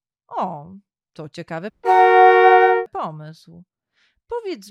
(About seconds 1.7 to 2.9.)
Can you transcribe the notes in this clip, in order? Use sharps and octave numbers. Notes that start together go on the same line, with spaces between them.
F#4 A#4 F#5